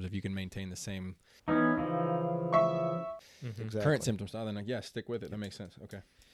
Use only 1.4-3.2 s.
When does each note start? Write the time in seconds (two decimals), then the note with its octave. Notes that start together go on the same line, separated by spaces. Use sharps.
1.48 E3 B3 C#4 D#4
1.78 C#3 E3 F3
2.53 E5 C#6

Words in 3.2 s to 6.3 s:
Exactly. current symptoms, then like, yeah, stick with it. That makes sense. Okay.